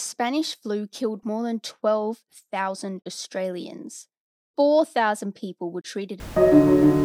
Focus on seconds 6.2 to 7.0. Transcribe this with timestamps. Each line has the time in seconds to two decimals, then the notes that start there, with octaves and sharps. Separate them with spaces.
6.36 F#3 D#5
6.52 D3
6.67 F#3
6.83 D3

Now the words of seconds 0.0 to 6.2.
Spanish flu killed more than 12,000 Australians. 4,000 people were treated